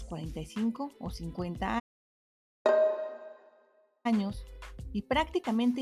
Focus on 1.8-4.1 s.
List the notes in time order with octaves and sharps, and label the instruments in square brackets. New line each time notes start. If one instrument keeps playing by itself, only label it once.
[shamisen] C5 D#5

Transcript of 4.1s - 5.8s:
años y prácticamente